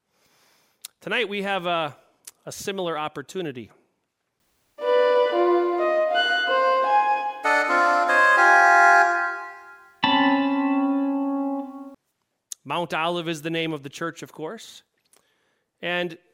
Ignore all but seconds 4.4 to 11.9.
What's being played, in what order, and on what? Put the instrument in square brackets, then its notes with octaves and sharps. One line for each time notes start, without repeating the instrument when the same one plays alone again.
[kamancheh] B4 D5
F4
D#5
F5 F#6
C5
G#5
[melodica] D4 A4 D#5 F#5
C4 D4 F4
C5 C#5 D#5
F4 G4 G#5
[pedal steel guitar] C4 C#4 A5 B5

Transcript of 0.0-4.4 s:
Tonight we have a, a similar opportunity.